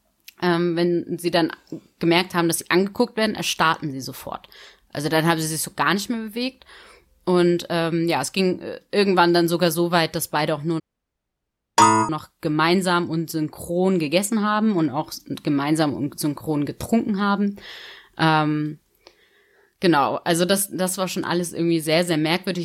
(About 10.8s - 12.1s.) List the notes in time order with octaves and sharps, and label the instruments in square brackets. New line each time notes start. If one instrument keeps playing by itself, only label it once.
[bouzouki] A2 [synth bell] A#5 D#6